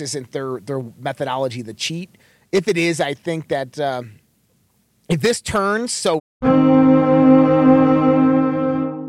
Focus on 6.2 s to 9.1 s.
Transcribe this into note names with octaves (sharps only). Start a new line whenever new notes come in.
D#3 C4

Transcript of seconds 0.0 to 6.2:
isn't their their methodology, the cheat. If it is, I think that uh, if this turns, so